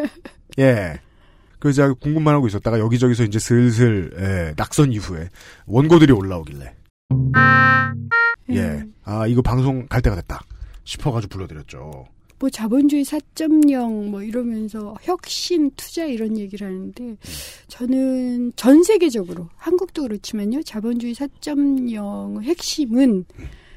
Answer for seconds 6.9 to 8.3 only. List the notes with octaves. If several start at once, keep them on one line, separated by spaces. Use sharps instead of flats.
D2 C3
G#2 C#3 A#3 C4
A#4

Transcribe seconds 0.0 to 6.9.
예. 그래서 제가 궁금만 하고 있었다가 여기저기서 이제 슬슬, 예, 낙선 이후에 원고들이 올라오길래,